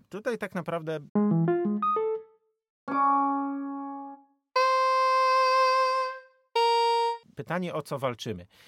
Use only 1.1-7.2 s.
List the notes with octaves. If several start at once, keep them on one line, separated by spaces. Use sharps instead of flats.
G#3
E3
F4
G#3
D#6
A4
C#4 D6
C5
A#4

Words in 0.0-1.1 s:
Tutaj tak naprawdę